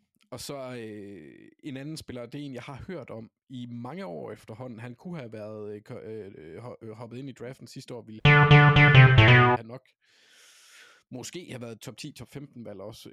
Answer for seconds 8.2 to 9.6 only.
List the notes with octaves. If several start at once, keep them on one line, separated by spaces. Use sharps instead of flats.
D3
D3
D3
C3
A2
B2